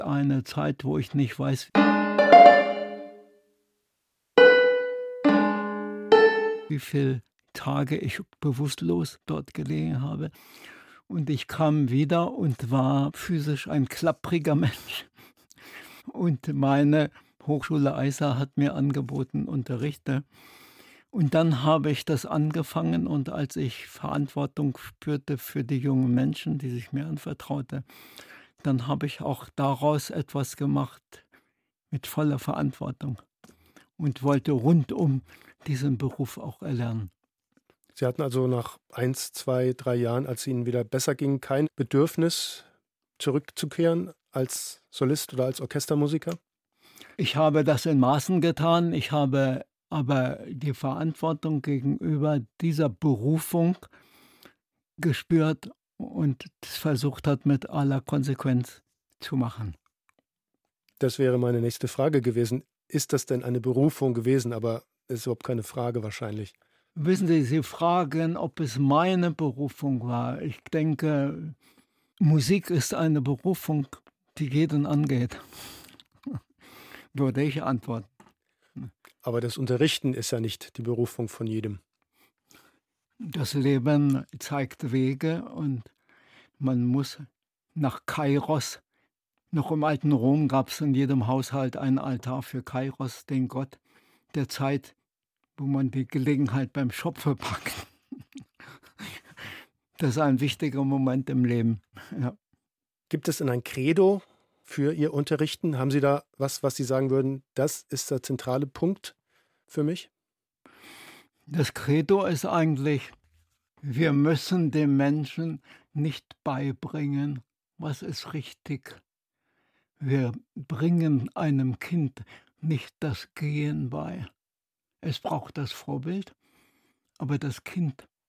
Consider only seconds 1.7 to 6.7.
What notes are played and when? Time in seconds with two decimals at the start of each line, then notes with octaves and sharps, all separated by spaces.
1.75 G#3 D4
2.18 D5
2.32 F5
2.46 D5
4.38 B4
5.24 G#3 D4
6.12 A4